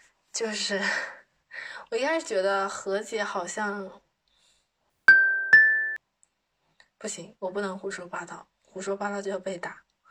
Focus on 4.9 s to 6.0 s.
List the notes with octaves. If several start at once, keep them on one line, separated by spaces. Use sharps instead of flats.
G6
A6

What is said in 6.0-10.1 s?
不行，我不能胡说八道，胡说八道就要被打。